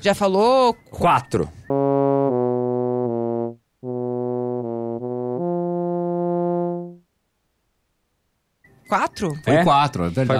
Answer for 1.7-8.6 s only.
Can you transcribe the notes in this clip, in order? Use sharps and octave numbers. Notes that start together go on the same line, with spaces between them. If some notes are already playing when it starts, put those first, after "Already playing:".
Already playing: C#3
B2
A#2
B2
A#2
B2
F3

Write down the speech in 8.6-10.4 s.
quatro? Foi É? quatro, é verdade.